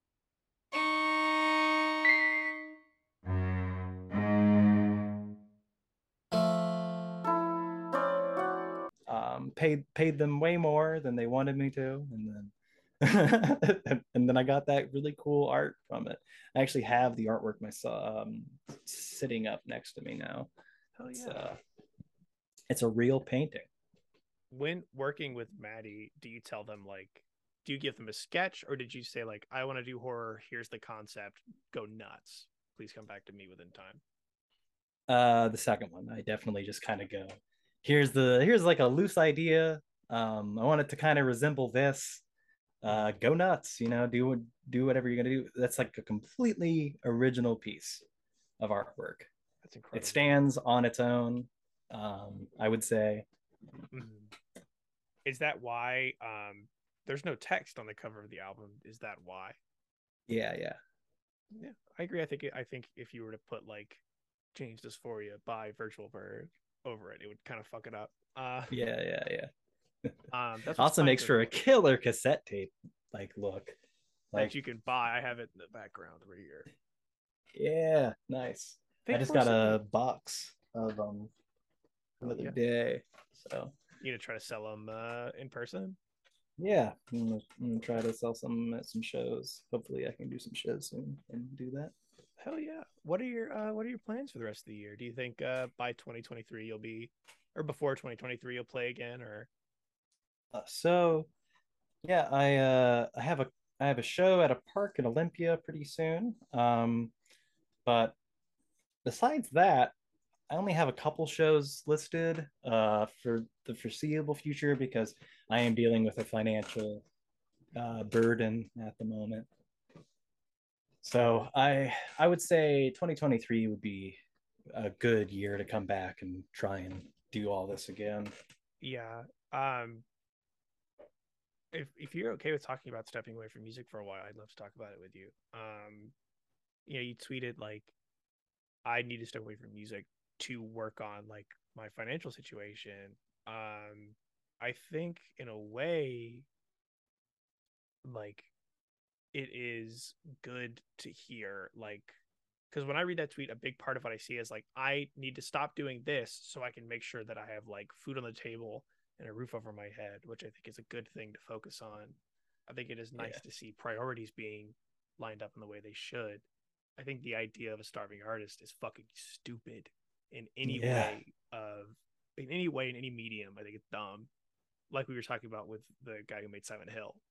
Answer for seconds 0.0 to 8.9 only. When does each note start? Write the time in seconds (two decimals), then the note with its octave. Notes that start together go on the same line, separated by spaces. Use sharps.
0.73 D#4 C#6
2.05 B6 C7
3.25 F#2
4.11 G#2
6.32 F3 A3
7.24 E4 A4
7.93 C4 C#4 D5
8.37 F#4 F#5